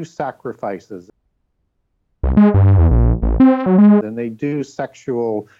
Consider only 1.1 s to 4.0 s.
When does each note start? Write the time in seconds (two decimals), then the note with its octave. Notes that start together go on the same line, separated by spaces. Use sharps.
2.23 C2
2.37 G#3
2.54 G2
2.78 E2
2.91 A#1
3.23 A1
3.40 C4
3.66 F#3
3.78 G#3